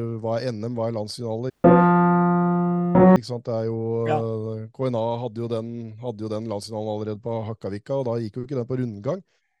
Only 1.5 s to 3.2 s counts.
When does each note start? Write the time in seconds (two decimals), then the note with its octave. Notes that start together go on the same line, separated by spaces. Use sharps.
1.64 F3
2.95 F#3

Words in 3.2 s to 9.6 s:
ikke sant? Det er jo, ja. KNA hadde jo, den, hadde jo den landsfinalen allerede på Hakkavika, og da gikk jo ikke den på rundgang.